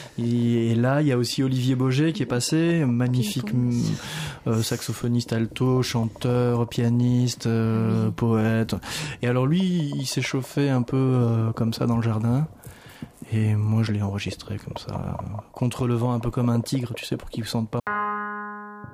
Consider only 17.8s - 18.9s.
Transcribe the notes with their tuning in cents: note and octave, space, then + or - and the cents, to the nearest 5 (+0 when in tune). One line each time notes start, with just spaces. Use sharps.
G#3 -5